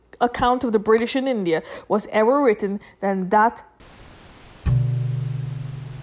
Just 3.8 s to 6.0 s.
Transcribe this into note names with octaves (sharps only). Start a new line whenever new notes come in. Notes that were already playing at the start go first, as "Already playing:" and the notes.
B2 D3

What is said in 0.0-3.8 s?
account of the British in India was ever written than that